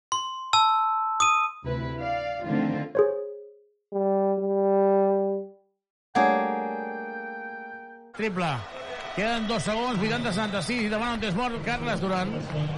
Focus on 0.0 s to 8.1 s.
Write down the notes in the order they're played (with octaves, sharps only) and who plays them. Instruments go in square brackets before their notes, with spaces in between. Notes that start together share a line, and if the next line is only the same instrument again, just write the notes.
[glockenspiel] C6
A5 E6
D#6 D#7
[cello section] D2 C3 E4 B4
D5 F5
D3 D#3 F3 A3 C4 F4
[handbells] G#4 C5 C#5
[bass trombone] G3
G3
[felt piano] G3 A3 D4 [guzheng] A#3 G#4 [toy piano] C#5 F#5 [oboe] G5